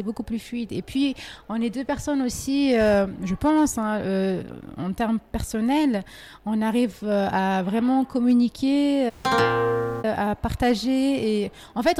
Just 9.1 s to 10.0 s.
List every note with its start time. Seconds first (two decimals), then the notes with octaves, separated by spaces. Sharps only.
9.25 C4
9.31 A#3
9.38 A#2